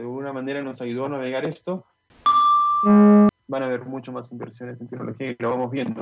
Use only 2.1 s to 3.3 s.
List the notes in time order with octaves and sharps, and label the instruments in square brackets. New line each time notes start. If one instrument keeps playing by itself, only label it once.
[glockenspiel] D6
[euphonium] G#3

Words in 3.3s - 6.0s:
van a haber mucho más inversiones en tecnología y lo vamos viendo.